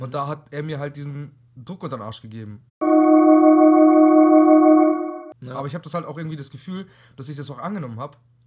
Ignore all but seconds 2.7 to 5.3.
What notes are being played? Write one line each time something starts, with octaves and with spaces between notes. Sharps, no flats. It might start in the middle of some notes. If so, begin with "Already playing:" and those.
D#4 F4 D#5 F#5 C#6